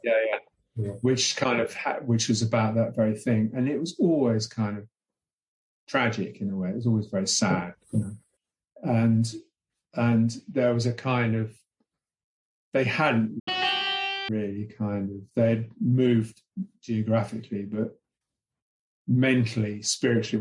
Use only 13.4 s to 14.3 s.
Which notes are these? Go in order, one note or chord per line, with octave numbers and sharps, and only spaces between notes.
F#4
G4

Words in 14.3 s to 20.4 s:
really kind of they'd moved geographically, but mentally, spiritually,